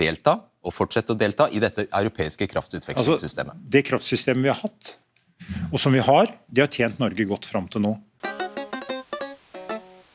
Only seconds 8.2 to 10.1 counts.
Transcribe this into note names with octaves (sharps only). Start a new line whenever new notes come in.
G#3 C#4 G4 G5
F#4 F#5
C#4 C#5
C4 C5
C#5
C4 C5
D5
C#4 C#5
D#3 F#3
A3 A4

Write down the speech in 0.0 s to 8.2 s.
delta, og fortsette å delta, i dette europeiske kraftutvekslingssystemet? Altså, det kraftsystemet vi har hatt, og som vi har, det har tjent Norge godt fram til nå.